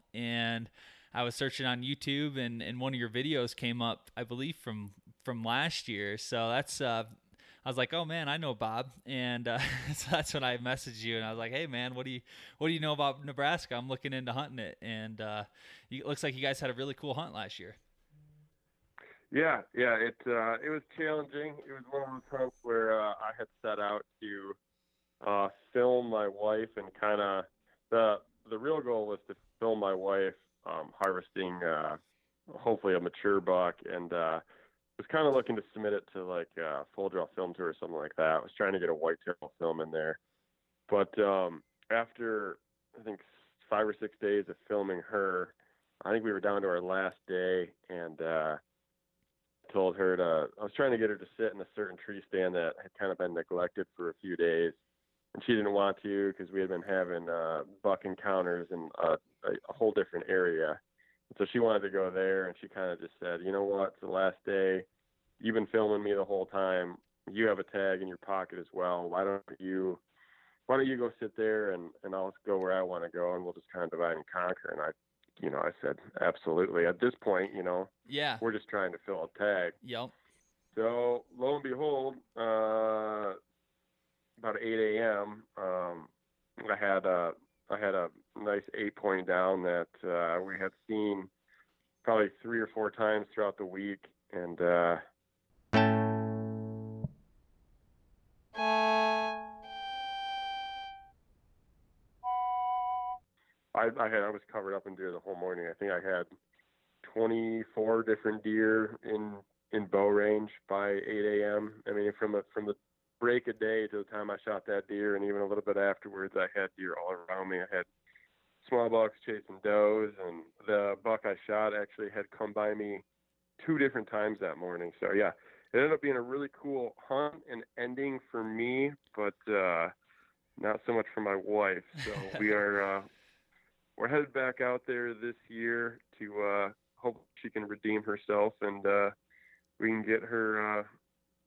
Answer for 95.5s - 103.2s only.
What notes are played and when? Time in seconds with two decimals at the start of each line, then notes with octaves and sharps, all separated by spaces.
95.73 A2 A3 C#4 G5 A5
98.56 A3 G#5
99.68 G5
102.23 F#5 B5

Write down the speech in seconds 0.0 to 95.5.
And I was searching on YouTube, and, and one of your videos came up, I believe from from last year. So that's uh, I was like, oh man, I know Bob, and uh, so that's when I messaged you, and I was like, hey man, what do you what do you know about Nebraska? I'm looking into hunting it, and uh, it looks like you guys had a really cool hunt last year. Yeah, yeah, it uh, it was challenging. It was one of those hunts where uh, I had set out to uh, film my wife, and kind of the the real goal was to film my wife um, harvesting, uh, hopefully a mature buck, and uh, was kind of looking to submit it to like uh, Full Draw Film Tour or something like that. I was trying to get a whitetail film in there, but um, after I think five or six days of filming her, I think we were down to our last day, and uh, told her to. I was trying to get her to sit in a certain tree stand that had kind of been neglected for a few days, and she didn't want to because we had been having uh, buck encounters in a, a, a whole different area. so she wanted to go there, and she kind of just said, "You know what? It's the last day you've been filming me the whole time. You have a tag in your pocket as well. Why don't you why don't you go sit there and and I'll go where I want to go and we'll just kind of divide and conquer. And I you know, I said absolutely. At this point, you know, yeah, we're just trying to fill a tag. Yep. So lo and behold, uh, about 8 a.m., um, I had a I had a nice eight point down that uh, we had seen probably three or four times throughout the week, and uh,